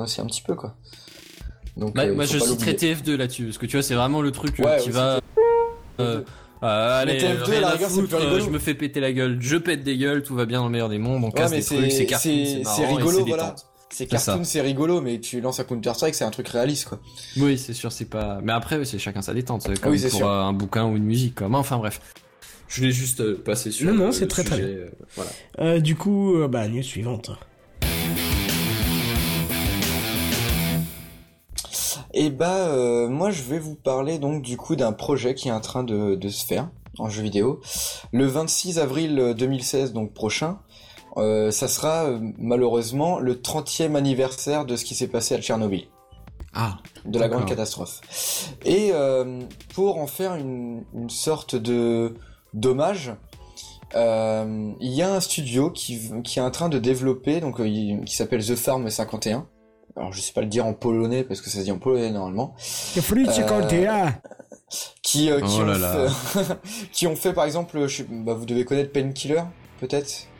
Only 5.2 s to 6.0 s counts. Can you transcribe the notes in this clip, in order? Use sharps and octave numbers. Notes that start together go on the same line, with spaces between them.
A4
A#4